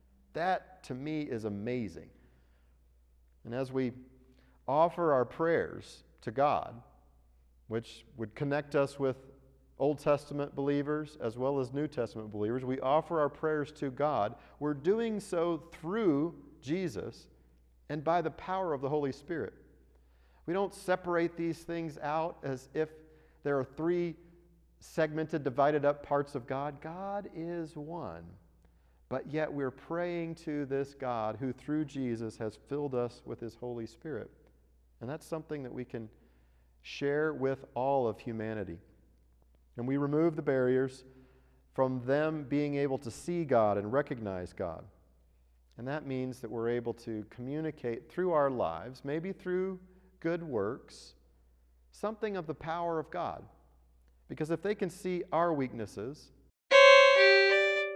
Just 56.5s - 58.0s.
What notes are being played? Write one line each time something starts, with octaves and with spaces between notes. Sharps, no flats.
C5 C#5
G4
D5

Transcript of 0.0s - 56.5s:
That, to me, is amazing. And as we offer our prayers to God, which would connect us with Old Testament believers as well as New Testament believers, we offer our prayers to God. We're doing so through Jesus and by the power of the Holy Spirit. We don't separate these things out as if there are three segmented, divided up parts of God. God is one. But yet we're praying to this God who, through Jesus, has filled us with his Holy Spirit. And that's something that we can share with all of humanity. And we remove the barriers from them being able to see God and recognize God. And that means that we're able to communicate through our lives, maybe through good works, something of the power of God. Because if they can see our weaknesses,